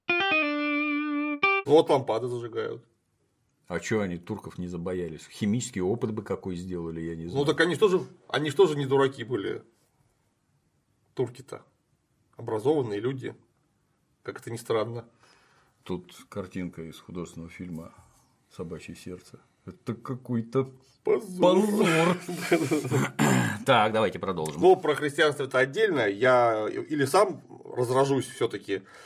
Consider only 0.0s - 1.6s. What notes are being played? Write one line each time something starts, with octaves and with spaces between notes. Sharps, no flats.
F4
G4
D#4
D4
G4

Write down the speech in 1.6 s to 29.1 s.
Вот лампады зажигают. А что они турков не забоялись? Химический опыт бы какой сделали, я не знаю. Ну так они что же, они что же не дураки были? Турки-то. Образованные люди. Как это ни странно. Тут картинка из художественного фильма «Собачье сердце». Это какой-то Позор. позор. Так, давайте продолжим. Ну, про христианство это отдельно. Я или сам разражусь все-таки,